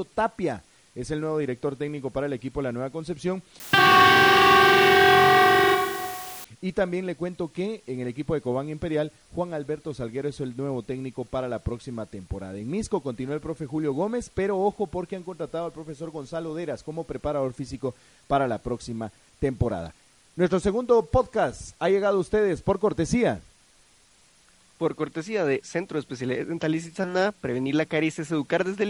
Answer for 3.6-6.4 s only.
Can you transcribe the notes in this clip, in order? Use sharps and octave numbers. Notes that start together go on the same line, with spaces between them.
F#4 G4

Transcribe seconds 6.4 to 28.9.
Y también le cuento que en el equipo de Cobán Imperial, Juan Alberto Salguero es el nuevo técnico para la próxima temporada. En Misco continúa el profe Julio Gómez, pero ojo porque han contratado al profesor Gonzalo Deras como preparador físico para la próxima temporada. Nuestro segundo podcast ha llegado a ustedes por cortesía por cortesía de Centro de Especialidades Dentales Sana, prevenir la caries es educar desde el